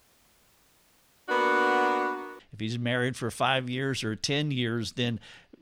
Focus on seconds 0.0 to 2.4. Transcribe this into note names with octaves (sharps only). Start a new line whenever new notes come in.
A#3 B3 D4 F#4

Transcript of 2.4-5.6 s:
If he's married for five years or 10 years, then